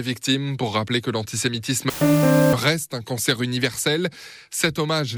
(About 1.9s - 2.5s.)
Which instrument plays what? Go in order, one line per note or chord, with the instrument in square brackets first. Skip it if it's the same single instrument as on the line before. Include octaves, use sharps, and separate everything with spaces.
[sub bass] D#3 [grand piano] D4
[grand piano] C4